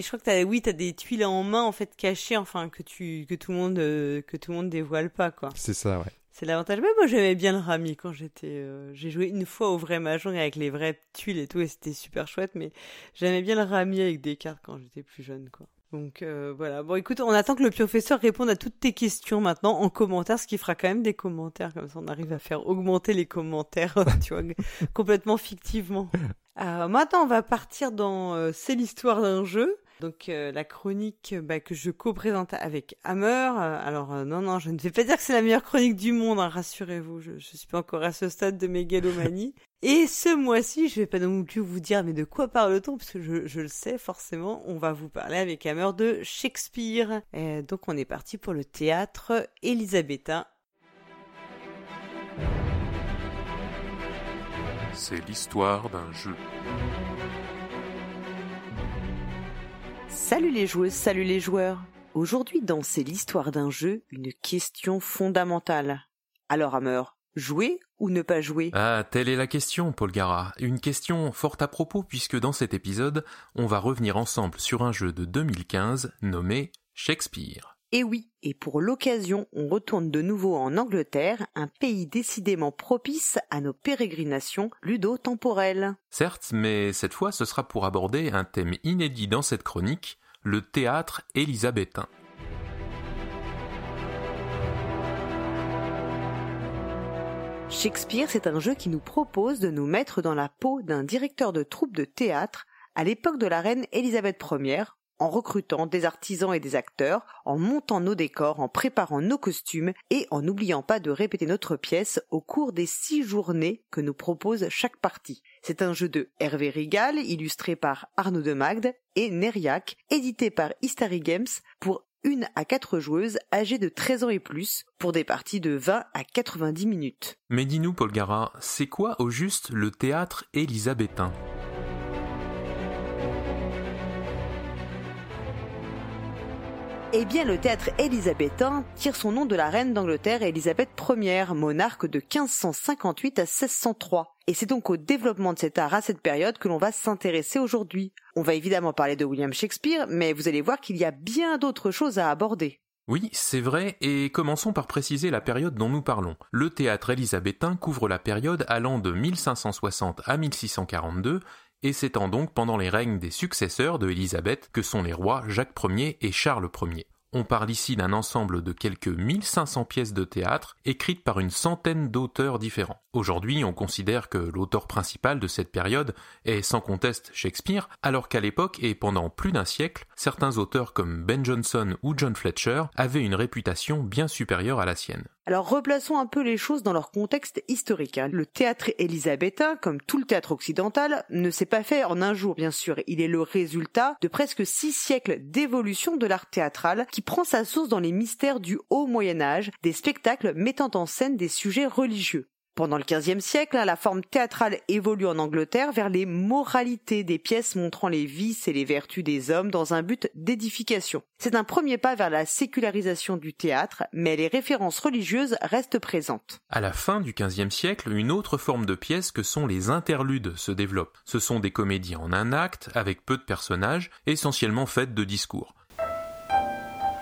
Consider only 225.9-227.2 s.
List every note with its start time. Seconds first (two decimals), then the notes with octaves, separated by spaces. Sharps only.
225.99 E5
226.50 G5
227.00 G5